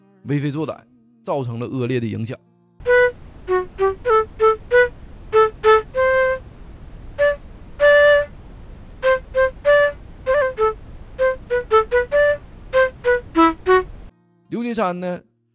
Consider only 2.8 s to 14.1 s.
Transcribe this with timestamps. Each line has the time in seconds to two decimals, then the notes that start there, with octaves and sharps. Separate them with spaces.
2.86 B4
3.48 F#4
3.79 G4
4.05 B4
4.10 A4
4.40 A4
4.72 B4
5.33 A4
5.64 A4
5.95 C5
7.19 D5
7.80 D5
9.03 C5
9.35 C5
9.65 D5
10.27 C5
10.34 D5
10.41 C5
10.58 A4
11.19 C5
11.50 B4
11.71 A4
11.92 B4
12.12 D5
12.73 C5
13.05 B4
13.35 E4
13.67 F#4